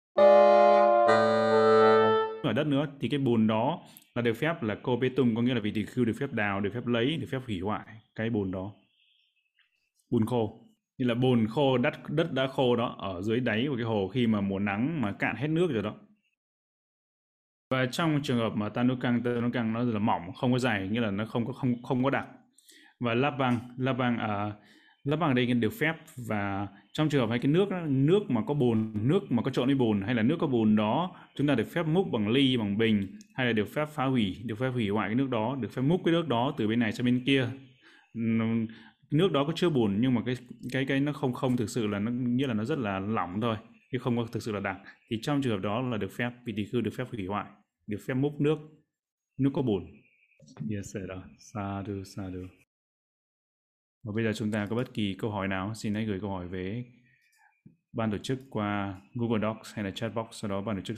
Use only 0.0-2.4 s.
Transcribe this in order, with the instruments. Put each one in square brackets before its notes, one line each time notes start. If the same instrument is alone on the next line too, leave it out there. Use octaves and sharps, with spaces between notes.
[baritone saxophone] G#3 [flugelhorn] F4 [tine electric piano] D5
[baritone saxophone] A2
[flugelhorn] A4